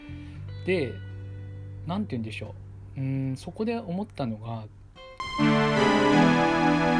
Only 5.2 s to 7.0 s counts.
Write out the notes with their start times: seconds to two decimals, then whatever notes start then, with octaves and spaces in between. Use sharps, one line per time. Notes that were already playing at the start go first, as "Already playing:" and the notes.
Already playing: C6
5.38 D3 A3 D4
5.74 C3 G#3 D4 B5
6.09 E3 B3 D4 G#5